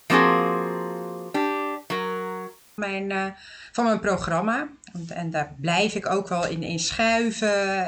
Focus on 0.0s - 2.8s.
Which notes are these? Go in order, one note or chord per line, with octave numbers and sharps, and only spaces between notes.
F3 A#3 C4 F#4 G#4
D4 G4
F#3 A#4